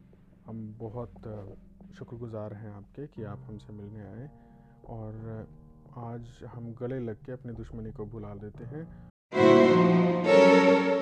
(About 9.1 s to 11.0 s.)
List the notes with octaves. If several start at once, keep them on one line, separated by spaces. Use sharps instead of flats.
D2 G2 A#2 E4 F#4 C5
F3 D#4
F#3 G3 C#4 A4 A#4 C#5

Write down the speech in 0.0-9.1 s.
हम बहुत शुक्रगुजार हैं आपके कि आप हमसे मिलने आए। और आज हम गले लग के अपनी दुश्मनी को भुला देते हैं